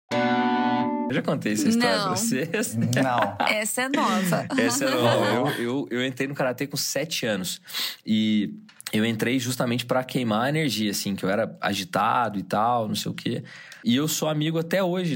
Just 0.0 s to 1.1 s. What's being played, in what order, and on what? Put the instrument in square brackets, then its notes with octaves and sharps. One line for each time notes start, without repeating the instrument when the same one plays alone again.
[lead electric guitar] B2 [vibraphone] A#3 B3 F#4 [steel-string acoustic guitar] D4 [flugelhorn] F#5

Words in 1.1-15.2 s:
Eu já contei essa história Não. pra vocês? Não. Essa é nova. essa é nova. Eu, eu, eu entrei no karatê com sete anos. E eu entrei justamente para queimar a energia, assim, que eu era agitado e tal, não sei o quê. E eu sou amigo até hoje